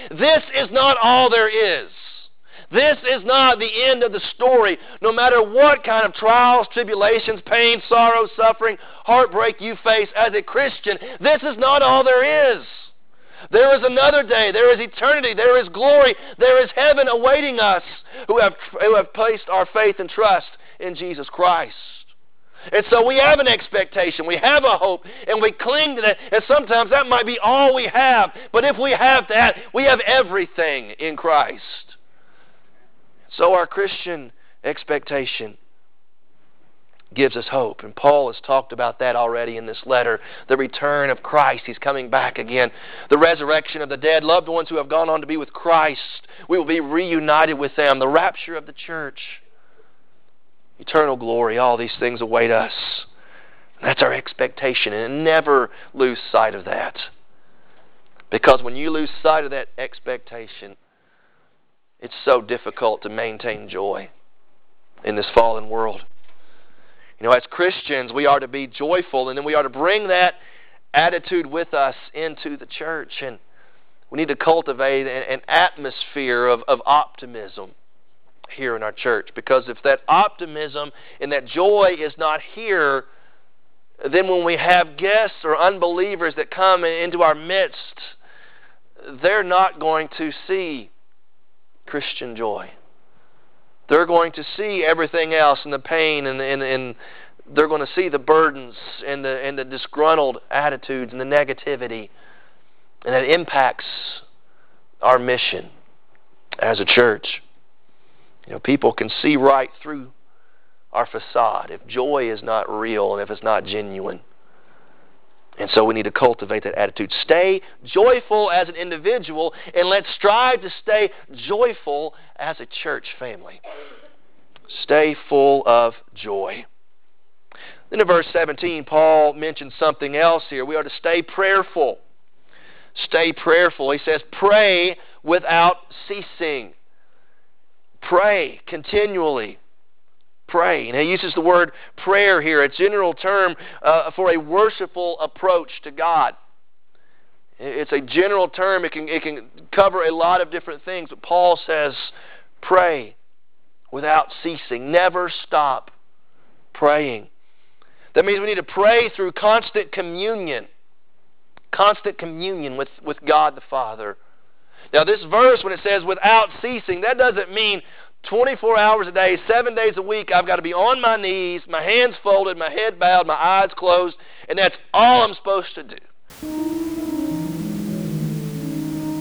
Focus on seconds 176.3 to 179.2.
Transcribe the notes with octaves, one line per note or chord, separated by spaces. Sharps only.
D#4
E4
E4
E4
D#4
C#4
D#4
E3
F#3
G#3
F#3
E3
D#3
A3
C#4
D#4
C#4
D#4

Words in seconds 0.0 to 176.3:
this is not all there is. This is not the end of the story. No matter what kind of trials, tribulations, pain, sorrow, suffering, heartbreak you face as a Christian, this is not all there is. There is another day. There is eternity. There is glory. There is heaven awaiting us who have, who have placed our faith and trust in Jesus Christ. And so we have an expectation, we have a hope, and we cling to that. And sometimes that might be all we have. But if we have that, we have everything in Christ. So our Christian expectation gives us hope. And Paul has talked about that already in this letter. The return of Christ. He's coming back again. The resurrection of the dead, loved ones who have gone on to be with Christ. We will be reunited with them. The rapture of the church. Eternal glory. All these things await us. That's our expectation. And never lose sight of that. Because when you lose sight of that expectation, it's so difficult to maintain joy in this fallen world. You know, as Christians, we are to be joyful, and then we are to bring that attitude with us into the church. And we need to cultivate an, atmosphere of, of optimism here in our church. Because if that optimism and that joy is not here, then when we have guests or unbelievers that come into our midst, they're not going to see Christian joy. They're going to see everything else and the pain and, and, and they're going to see the burdens and the, and the disgruntled attitudes and the negativity. And that impacts our mission as a church. You know, people can see right through our facade if joy is not real and if it's not genuine. And so we need to cultivate that attitude. Stay joyful as an individual, and let's strive to stay joyful as a church family. Stay full of joy. Then in verse 17, Paul mentions something else here. We are to stay prayerful. Stay prayerful. He says, pray without ceasing. Pray continually pray. And he uses the word prayer here, a general term uh, for a worshipful approach to God. It's a general term. It can, it can cover a lot of different things. But Paul says, pray without ceasing. Never stop praying. That means we need to pray through constant communion. Constant communion with, with God the Father. Now, this verse, when it says without ceasing, that doesn't mean 24 hours a day, seven days a week, I've got to be on my knees, my hands folded, my head bowed, my eyes closed, and that's all I'm supposed to do.